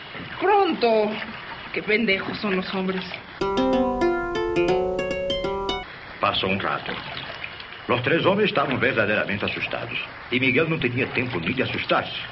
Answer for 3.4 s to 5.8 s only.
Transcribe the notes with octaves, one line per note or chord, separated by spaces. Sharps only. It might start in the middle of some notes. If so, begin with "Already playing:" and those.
G3
C4
B3
F4
A4
F3
F#3
C#5
C#5
C6
G3
F#5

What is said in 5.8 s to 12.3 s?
Pasó un rato. Los tres hombres estaban verdaderamente asustados. Y Miguel no tenía tiempo ni de asustarse